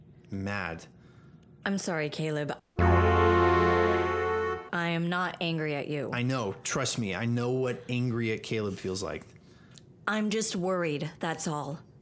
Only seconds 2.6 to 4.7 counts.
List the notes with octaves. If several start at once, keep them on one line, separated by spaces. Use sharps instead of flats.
F2 F3 G#3 F4 F#4 A4